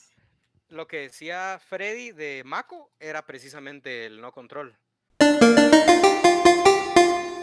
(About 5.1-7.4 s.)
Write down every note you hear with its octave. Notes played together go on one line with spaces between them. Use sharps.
D4 D5
A#3 A#4
D4 D5
D#4 D#5
F4 F5
G4 G5
F4 F5
F4 F5
G4 G5
F4 F5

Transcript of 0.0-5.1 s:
lo, que decía Freddy de Mako era precisamente el no control,